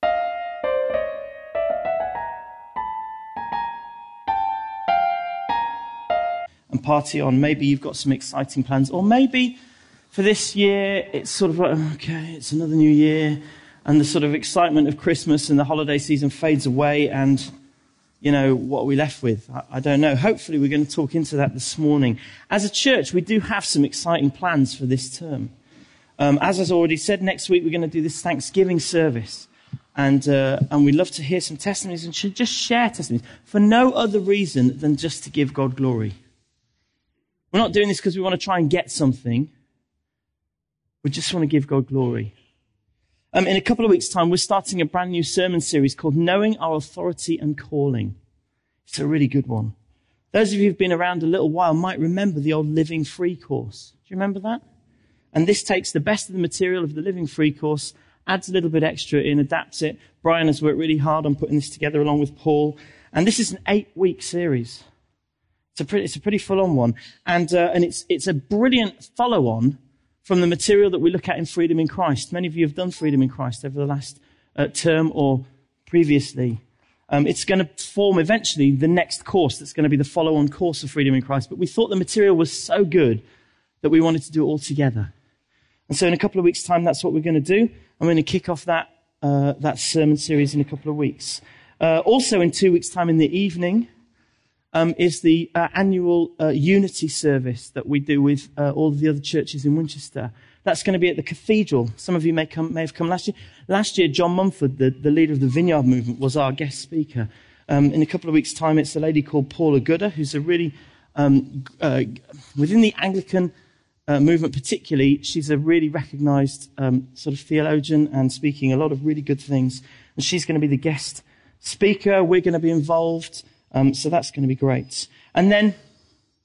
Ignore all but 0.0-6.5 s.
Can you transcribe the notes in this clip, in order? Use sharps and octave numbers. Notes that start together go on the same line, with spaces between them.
D#5 F5
C5 D5
D5
C#5 D#5
D5 E5
D#5 F5
E5 F#5
F#5 G#5
G#5 A#5
A5 B5
G#5 A#5
G#5 A#5
G5 A5
F5 G5
G#5 A#5
D#5 F5